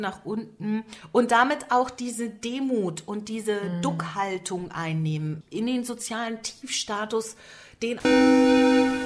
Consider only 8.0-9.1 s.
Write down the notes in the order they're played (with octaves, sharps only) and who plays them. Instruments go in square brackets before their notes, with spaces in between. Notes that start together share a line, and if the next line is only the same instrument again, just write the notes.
[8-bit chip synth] C4 D#4 B4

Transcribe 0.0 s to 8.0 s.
nach unten und damit auch diese Demut und diese Mhm. Duckhaltung einnehmen, in den sozialen Tiefstatus, den